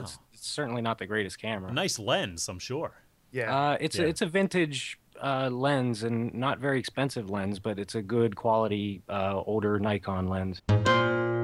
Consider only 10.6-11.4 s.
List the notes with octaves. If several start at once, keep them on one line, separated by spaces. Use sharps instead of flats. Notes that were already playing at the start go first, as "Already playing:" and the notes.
G#2
A#2 C5